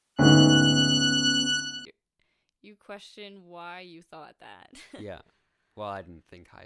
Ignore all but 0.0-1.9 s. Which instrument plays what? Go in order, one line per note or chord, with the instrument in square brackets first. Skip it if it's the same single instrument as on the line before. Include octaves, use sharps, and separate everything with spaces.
[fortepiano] D2 G#2 [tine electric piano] B3 C#4 [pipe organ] F#6